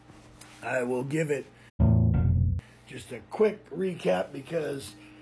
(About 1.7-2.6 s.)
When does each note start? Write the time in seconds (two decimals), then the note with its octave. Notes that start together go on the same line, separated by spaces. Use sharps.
1.80 E2 A2
2.14 F1 B1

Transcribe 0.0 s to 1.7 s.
I will give it